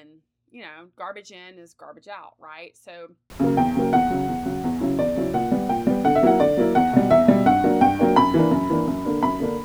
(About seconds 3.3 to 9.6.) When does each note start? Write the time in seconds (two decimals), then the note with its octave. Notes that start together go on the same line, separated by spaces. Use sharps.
3.40 C#3 F#3 A#3
3.57 E2 G5
3.75 C#3 F#3 A#3
3.93 E2 F#5
4.10 C#3 F#3
4.28 E2
4.46 C#3 F#3
4.64 E2
4.81 C#3 F#3 C#4 E4
4.99 E2 D5
5.16 C#3 F#3 C#4 E4
5.34 A#2 F#5
5.52 G3 B3
5.69 A#2 G5
5.87 G3 B3
6.05 D3 F#5
6.15 E5
6.23 F#3 A#3 E4 F#5
6.40 D3 D5
6.57 F#3 A#3 E4
6.75 E2 F#5
6.93 B2 G3
7.11 E2 E5
7.28 B2 G3
7.46 G2 F#5
7.64 F#3 A#3 D4
7.81 G2 G5
7.99 F#3 A#3 D4
8.16 F#2 B5
8.34 E3 A#3 D4
8.51 F#2
8.70 E3 A#3 D4
8.87 F#2
9.05 D3 A#3 D4
9.23 F#2 B5
9.40 D3 A#3 D4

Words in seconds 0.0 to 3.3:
And you know, garbage in is garbage out, right? So